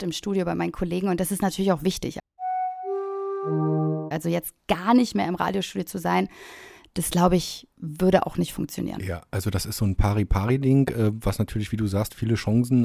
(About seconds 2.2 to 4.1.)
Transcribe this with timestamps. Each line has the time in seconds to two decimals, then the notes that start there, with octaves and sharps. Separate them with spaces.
2.40 F#5
2.84 G4
3.46 D#3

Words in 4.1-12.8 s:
Also jetzt gar nicht mehr im Radiostudio zu sein, das glaube ich, würde auch nicht funktionieren. Ja, also das ist so ein Pari-Pari-Ding, äh, was natürlich, wie du sagst, viele Chancen